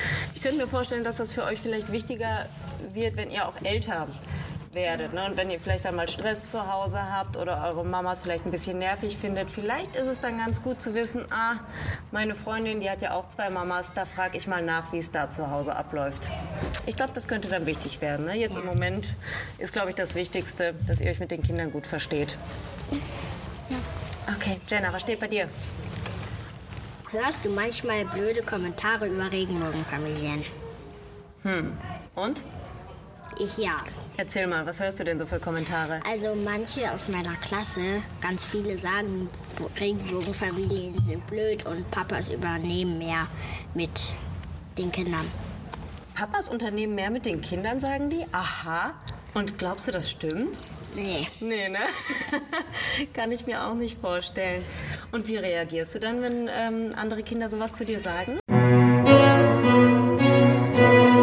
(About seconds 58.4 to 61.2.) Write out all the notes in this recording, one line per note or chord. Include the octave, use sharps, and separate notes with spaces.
B2
A#2 C#4 C#5
A#2 B3 B4
B2 C#4 C#5
A#2 B3 B4